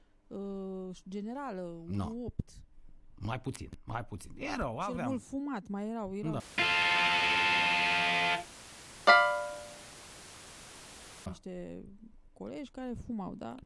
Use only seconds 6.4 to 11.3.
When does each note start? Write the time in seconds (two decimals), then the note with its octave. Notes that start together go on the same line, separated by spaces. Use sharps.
6.60 F4 A4
9.07 D5 F5 B5